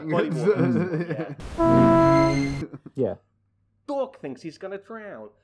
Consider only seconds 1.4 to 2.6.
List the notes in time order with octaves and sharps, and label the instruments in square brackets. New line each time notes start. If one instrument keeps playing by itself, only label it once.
[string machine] F#2 C3 A#3 [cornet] E4
[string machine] C#3 C7